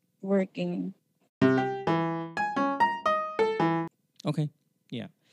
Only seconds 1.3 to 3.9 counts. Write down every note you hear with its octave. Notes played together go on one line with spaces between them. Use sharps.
C3
G4
E3
G#5
C#4
A#5
D#5
A4
E3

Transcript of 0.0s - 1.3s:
working.